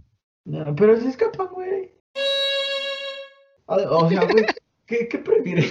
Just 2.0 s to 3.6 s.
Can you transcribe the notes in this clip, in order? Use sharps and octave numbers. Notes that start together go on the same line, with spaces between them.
C#5